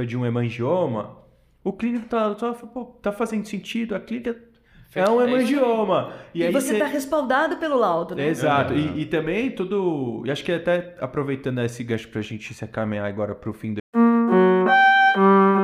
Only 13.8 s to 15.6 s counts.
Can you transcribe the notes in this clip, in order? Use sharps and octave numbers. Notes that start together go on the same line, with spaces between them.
A#3
F#3
G5
G3